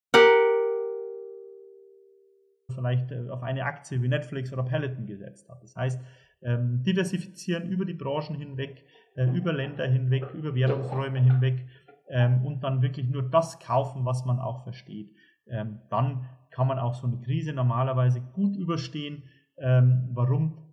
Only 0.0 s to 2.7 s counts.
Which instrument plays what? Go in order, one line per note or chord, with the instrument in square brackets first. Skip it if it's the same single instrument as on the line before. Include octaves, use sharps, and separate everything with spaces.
[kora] G4 A#4 F#5